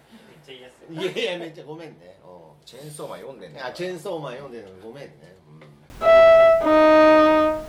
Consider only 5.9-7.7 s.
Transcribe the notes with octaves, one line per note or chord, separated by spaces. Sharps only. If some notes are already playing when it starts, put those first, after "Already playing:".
E5
D#4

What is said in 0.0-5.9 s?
ちゃ嫌っすよ。いやいやめっちゃごめんね。うチェーンソーマン読んでんんねあチェーンソーマン読んでるのごめんね、